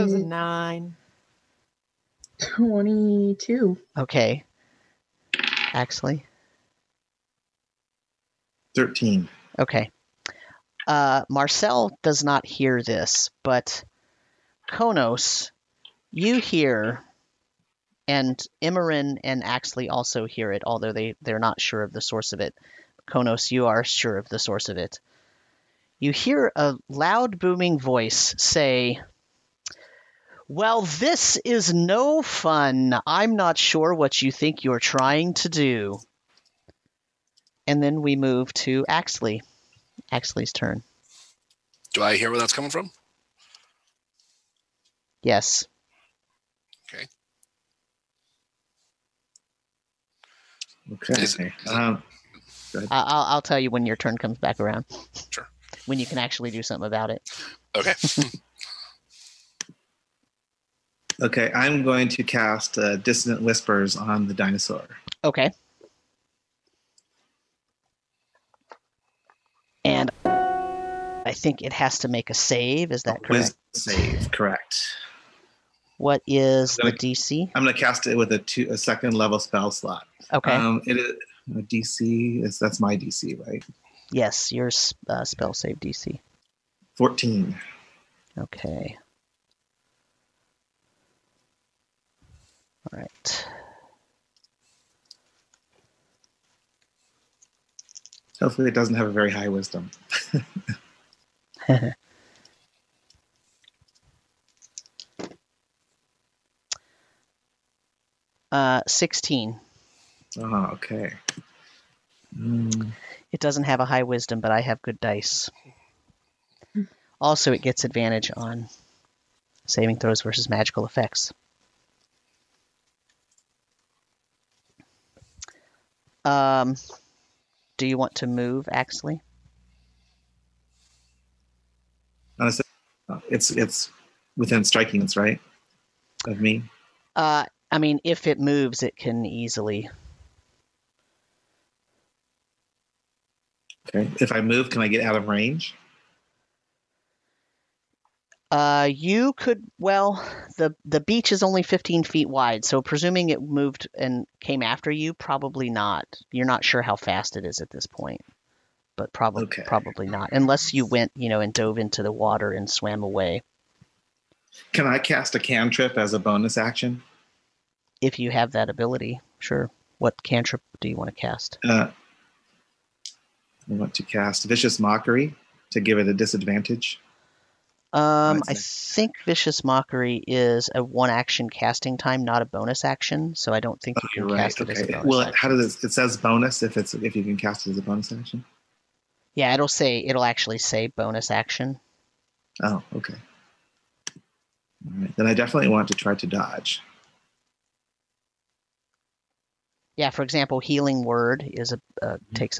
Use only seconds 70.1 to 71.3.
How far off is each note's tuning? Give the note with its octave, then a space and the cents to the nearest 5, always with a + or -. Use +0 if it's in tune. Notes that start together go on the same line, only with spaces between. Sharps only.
F#4 +0 F#5 +0